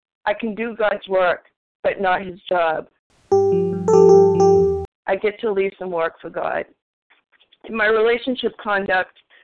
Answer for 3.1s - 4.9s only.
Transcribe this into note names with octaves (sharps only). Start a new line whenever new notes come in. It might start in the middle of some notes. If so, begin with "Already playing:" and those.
G2 G4
F3
G2
A4
F3 G4
G2 G4
F3
G4
E2